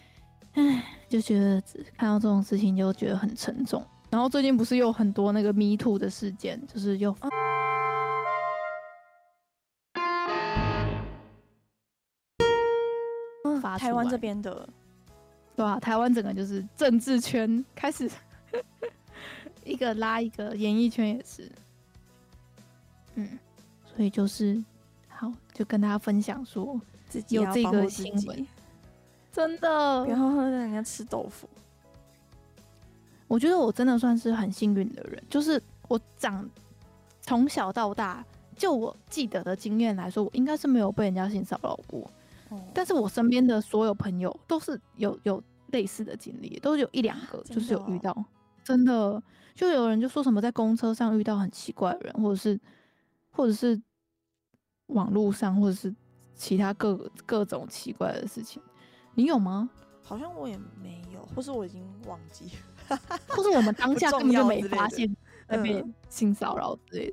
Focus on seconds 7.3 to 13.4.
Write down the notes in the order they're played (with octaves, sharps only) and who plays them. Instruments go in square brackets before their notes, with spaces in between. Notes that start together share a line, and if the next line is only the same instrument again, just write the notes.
[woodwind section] C#3 A4 G5 [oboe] C6
[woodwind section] D#5 F5
[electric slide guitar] F4
G#4 D#5 A5
[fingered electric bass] G#1 A2
[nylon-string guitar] A#4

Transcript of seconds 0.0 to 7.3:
唉，就觉得看到这种事情就觉得很沉重。然后最近不是有很多那个 Me Too 的事件，就是又